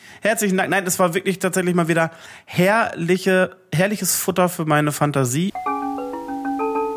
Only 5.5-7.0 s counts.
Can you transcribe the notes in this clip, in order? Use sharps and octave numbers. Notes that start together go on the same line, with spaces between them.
F#5
C#4 G#4 G#5
C#4
B4
E4
C#4
C#4
D4 A4 A5
D4 A4 A5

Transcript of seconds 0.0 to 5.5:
Herzlichen Dank. Nein, es war wirklich tatsächlich mal wieder herrliche, herrliches Futter für meine Fantasie.